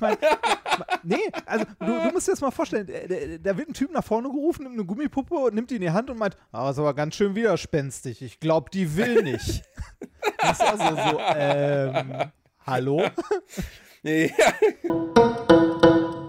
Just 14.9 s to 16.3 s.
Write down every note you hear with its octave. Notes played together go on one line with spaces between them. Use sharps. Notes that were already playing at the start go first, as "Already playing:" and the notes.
Already playing: E3
A#3
E3
E3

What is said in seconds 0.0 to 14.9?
meine, nee, also du, du musst dir das mal vorstellen, da, da wird ein Typ nach vorne gerufen, nimmt eine Gummipuppe und nimmt die in die Hand und meint, ah, ist aber ganz schön widerspenstig. Ich glaube, die will nicht. Das ist also so, ähm, hallo? Ja,